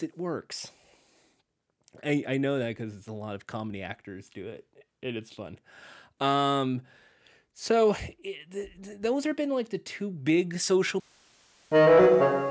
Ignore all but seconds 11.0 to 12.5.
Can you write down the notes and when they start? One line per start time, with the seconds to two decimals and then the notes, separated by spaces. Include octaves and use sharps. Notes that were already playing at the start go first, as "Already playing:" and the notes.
11.73 D#3
11.87 E3
11.99 F#3
12.20 C#3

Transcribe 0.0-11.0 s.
it works. I I know that cuz it's a lot of comedy actors do it and it's fun. Um so it, th- those have been like the two big social